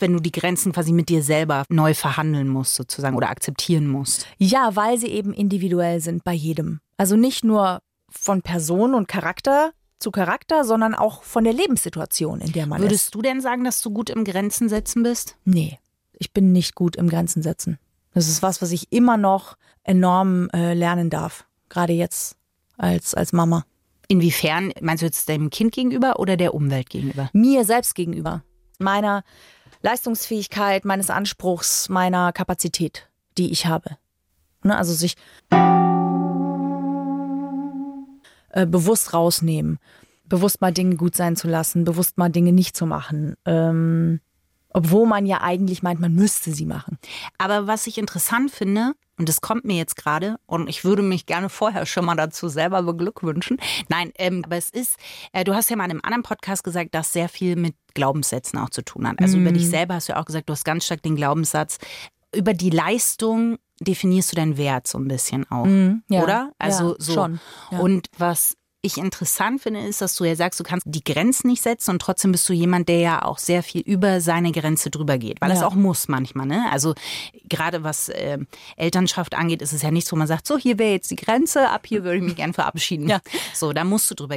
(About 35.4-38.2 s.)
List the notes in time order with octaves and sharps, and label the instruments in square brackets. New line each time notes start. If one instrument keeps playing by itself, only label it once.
[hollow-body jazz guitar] F3 B5 [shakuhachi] C#4 [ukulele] F#4 G4